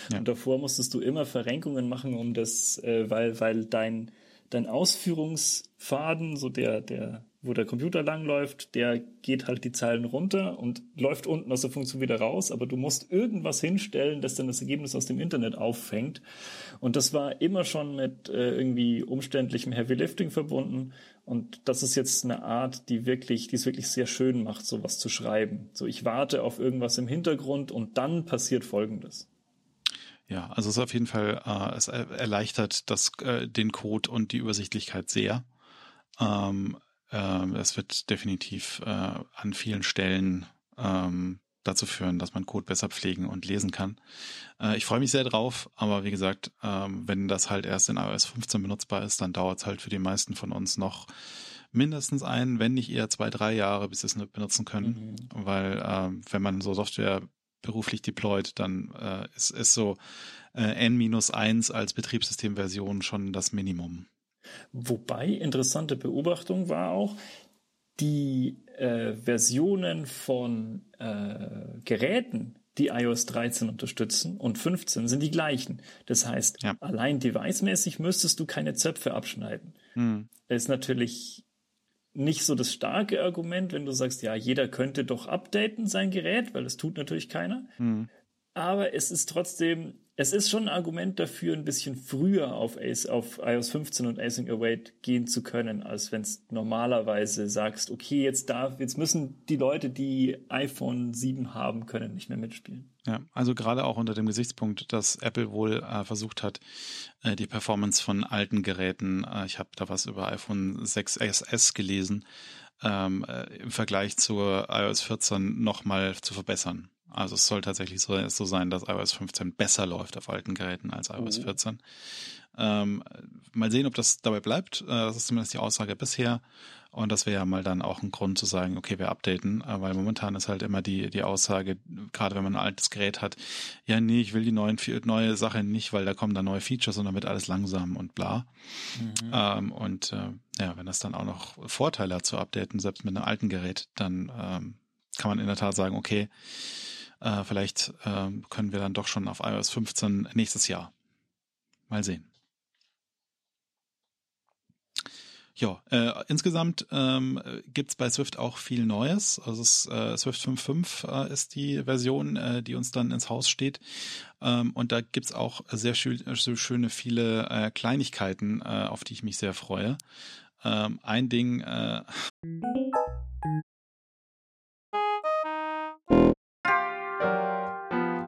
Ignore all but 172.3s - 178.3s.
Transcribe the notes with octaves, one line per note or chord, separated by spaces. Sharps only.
E3
A3 B3 F#5
C4 C#4
B4 D#5 G#5 A5 E6
B1
D#3 G#5
G#4
D#5
D#4
E1 F4
F4 G4
F#3 A#4 D5
F3 B3